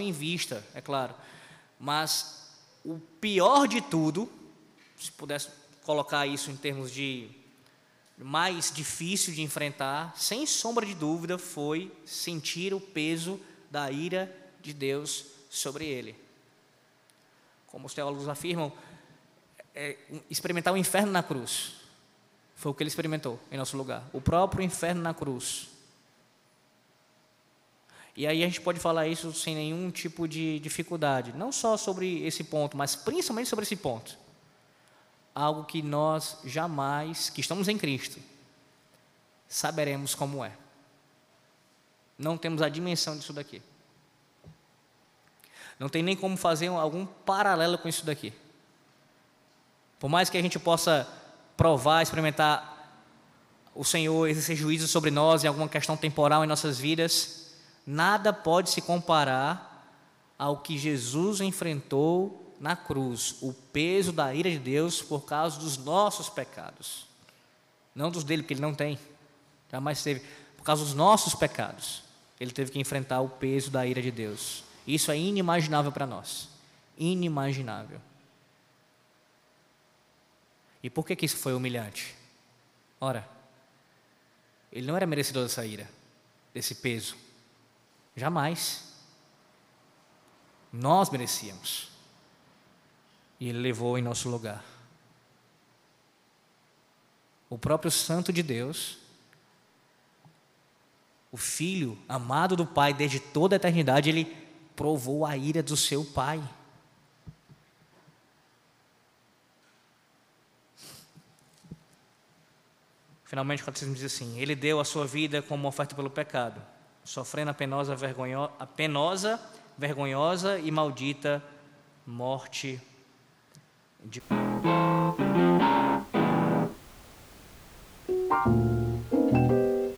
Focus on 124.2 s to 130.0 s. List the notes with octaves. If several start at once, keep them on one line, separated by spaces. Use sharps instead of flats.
B2 G#3
E3 A4 C5
C#3 G3
F3 C4
C2 G3 G#3 C#4 G5 A#5
A#2 C#3 E3 G3 G#3 B3
F#4
G5 A#5 C6 D6 F6
D2 A#2
A#3 C4 C#4 D#4 B4
E1 B2 D4 F#5 G5 E7
B3 G4 C5 D#5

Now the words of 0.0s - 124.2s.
em vista, é claro. Mas o pior de tudo, se pudesse colocar isso em termos de mais difícil de enfrentar, sem sombra de dúvida, foi sentir o peso da ira de Deus sobre ele. Como os teólogos afirmam, é, experimentar o inferno na cruz foi o que ele experimentou em nosso lugar o próprio inferno na cruz. E aí a gente pode falar isso sem nenhum tipo de dificuldade, não só sobre esse ponto, mas principalmente sobre esse ponto algo que nós jamais, que estamos em Cristo, saberemos como é. Não temos a dimensão disso daqui. Não tem nem como fazer algum paralelo com isso daqui. Por mais que a gente possa provar, experimentar o Senhor exercer juízo sobre nós em alguma questão temporal em nossas vidas, nada pode se comparar ao que Jesus enfrentou na cruz o peso da ira de Deus por causa dos nossos pecados. Não dos dele, porque ele não tem. Jamais teve. Por causa dos nossos pecados. Ele teve que enfrentar o peso da ira de Deus. Isso é inimaginável para nós. Inimaginável. E por que, que isso foi humilhante? Ora, ele não era merecedor dessa ira, desse peso. Jamais. Nós merecíamos e Ele levou em nosso lugar. O próprio Santo de Deus, o Filho amado do Pai desde toda a eternidade, ele provou a ira do seu Pai. Finalmente o catecismo diz assim: Ele deu a sua vida como oferta pelo pecado, sofrendo a penosa, vergonho, a penosa, vergonhosa e maldita morte de